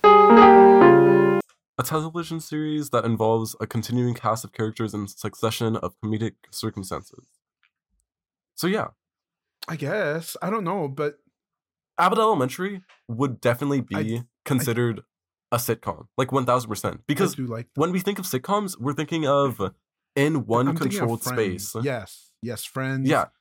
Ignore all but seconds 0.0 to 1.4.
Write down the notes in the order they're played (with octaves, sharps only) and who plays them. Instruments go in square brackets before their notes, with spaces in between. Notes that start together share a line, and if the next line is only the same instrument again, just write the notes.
[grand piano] G3 G#4
A#3
G#4
G4
G3
C#3 F4
G3